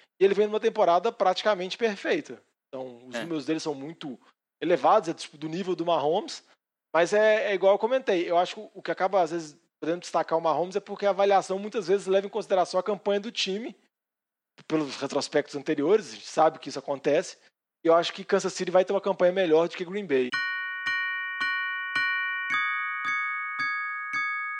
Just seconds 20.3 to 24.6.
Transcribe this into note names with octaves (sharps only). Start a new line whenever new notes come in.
C#6 F#6 A#6 D7 F#7
C#6 F#6 A#6 D7 F#7
C#6 F#6 A#6 D7 F#7
C#6 F#6 A#6 D7 F#7
D#6 G#6 C#7
D#6 G#6 C#7
D#6 G#6 C#7
D#6 G#6 C#7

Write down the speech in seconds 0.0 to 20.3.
e ele vem numa temporada praticamente perfeita. Então, os é. números dele são muito elevados, é tipo do nível do Mahomes, mas é, é igual eu comentei, eu acho que o que acaba às vezes podendo destacar o Mahomes é porque a avaliação muitas vezes leva em consideração a campanha do time, pelos retrospectos anteriores, a gente sabe que isso acontece. E eu acho que Kansas City vai ter uma campanha melhor do que Green Bay.